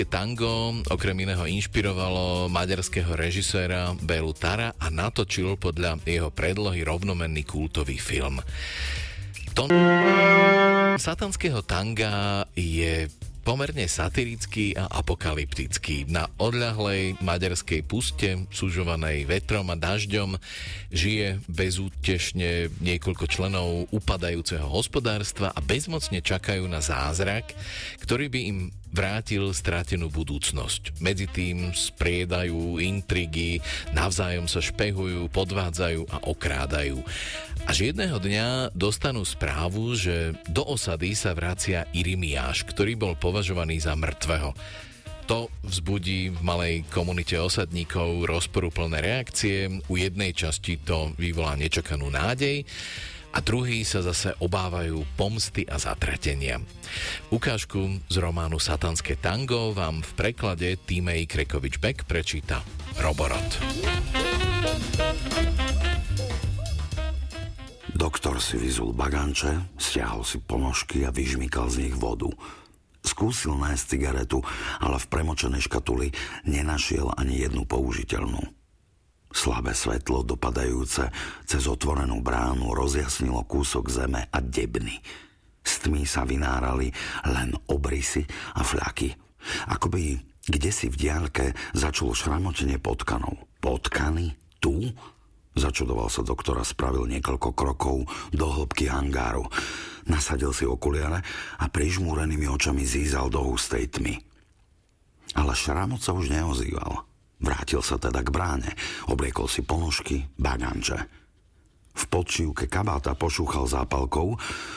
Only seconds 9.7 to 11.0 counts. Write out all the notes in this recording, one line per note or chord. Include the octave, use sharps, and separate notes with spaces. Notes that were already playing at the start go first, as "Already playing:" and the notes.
Already playing: F3
G3